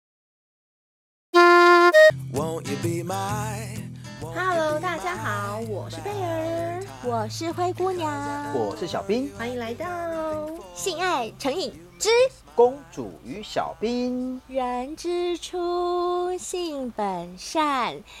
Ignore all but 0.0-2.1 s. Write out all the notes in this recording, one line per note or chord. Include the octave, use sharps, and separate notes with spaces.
F4
D#5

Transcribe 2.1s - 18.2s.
won't you be my? Hello，大家好，我是贝儿，我是灰姑娘，我是小冰，欢迎来到 性爱成瘾之公主与小兵。人之初，性本善，